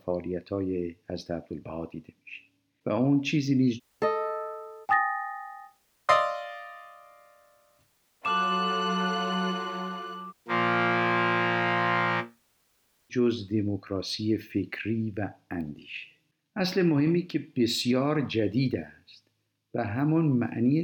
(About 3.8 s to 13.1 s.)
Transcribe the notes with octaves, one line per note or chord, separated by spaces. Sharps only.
A4 D#5
G5 G#5 D#6 A6 A#6
D5 D#5 F5 C6 D#6 E6
F#3 F4 A4 D6 F#6 E7
A#2 F3 A#3